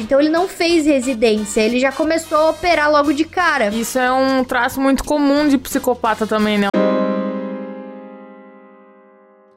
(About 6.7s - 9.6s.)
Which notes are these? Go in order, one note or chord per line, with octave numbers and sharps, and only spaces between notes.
G3 G#3 C4 D#4